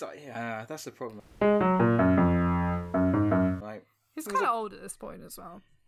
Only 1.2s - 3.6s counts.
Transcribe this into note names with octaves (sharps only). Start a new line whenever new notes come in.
G#3
F#3
A#2
F#2
F2
F#2
G#2
F#2